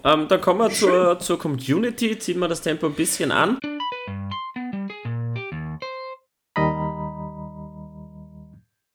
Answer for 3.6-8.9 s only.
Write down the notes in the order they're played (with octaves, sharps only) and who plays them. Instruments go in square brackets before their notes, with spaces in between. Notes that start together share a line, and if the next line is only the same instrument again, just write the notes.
[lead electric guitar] D4
B5
B4
G2
C6
B3
G3
G#4
A#2
G4
D#2
C5
[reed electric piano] D#2 D#3 G3 D#5 A#5 B5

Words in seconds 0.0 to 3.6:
ähm, dann kommen wir zur, zur Community, ziehen wir das Tempo ein bisschen an.